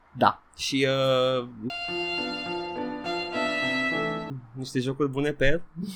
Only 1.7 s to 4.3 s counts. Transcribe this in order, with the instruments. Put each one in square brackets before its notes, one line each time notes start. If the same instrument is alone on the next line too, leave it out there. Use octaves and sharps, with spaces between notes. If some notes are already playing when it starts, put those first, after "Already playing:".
Already playing: [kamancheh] F5
[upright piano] F3
B3 D4
F3
B3 D4
[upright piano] F3 [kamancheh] F5
[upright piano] B3 D4 [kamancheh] E5
[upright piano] C3
E3 A3 D4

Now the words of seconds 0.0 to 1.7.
Da. Și uh,